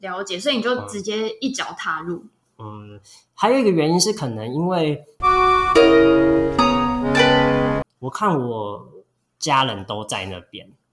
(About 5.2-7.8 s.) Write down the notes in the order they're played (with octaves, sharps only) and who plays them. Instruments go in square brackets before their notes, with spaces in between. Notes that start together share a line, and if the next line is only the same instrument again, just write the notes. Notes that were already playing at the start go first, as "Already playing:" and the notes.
[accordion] F#4 D6
[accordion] C#3 [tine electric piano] E4 C#5 [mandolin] A#4 D#5
[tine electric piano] B3 [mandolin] C#5 A#5 D#6
[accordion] C#3 G#3
[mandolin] B4 G5 A5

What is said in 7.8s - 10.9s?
我看我家人都在那边。